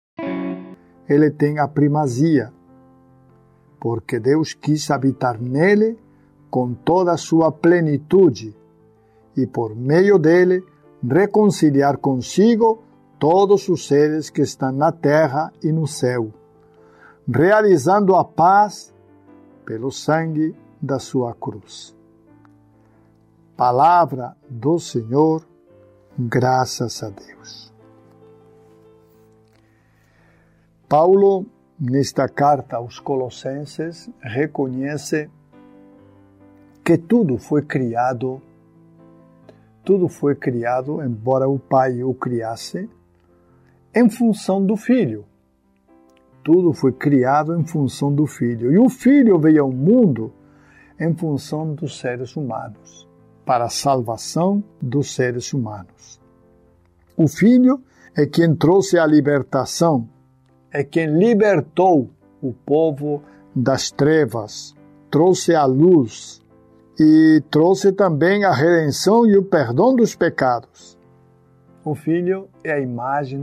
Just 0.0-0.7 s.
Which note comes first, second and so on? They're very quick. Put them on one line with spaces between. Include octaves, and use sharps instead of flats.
E4 C#4 F#3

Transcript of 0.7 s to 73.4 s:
ele tem a primazia, porque Deus quis habitar nele com toda a sua plenitude e por meio dele reconciliar consigo todos os seres que estão na terra e no céu, realizando a paz pelo sangue da sua cruz. Palavra do Senhor Graças a Deus. Paulo, nesta carta aos Colossenses, reconhece que tudo foi criado, tudo foi criado, embora o Pai o criasse, em função do Filho. Tudo foi criado em função do Filho. E o Filho veio ao mundo em função dos seres humanos para a salvação dos seres humanos. O Filho é quem trouxe a libertação, é quem libertou o povo das trevas, trouxe a luz e trouxe também a redenção e o perdão dos pecados. O Filho é a imagem